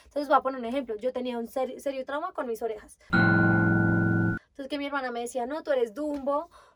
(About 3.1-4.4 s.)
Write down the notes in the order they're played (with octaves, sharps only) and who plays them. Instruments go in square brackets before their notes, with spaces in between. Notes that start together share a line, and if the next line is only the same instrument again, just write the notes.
[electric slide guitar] F2 A2 [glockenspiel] F6 F#6